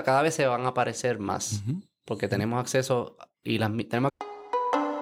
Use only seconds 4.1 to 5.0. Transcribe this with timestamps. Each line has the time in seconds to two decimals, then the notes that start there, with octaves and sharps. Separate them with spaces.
4.21 G#4
4.53 B4
4.73 C4 D4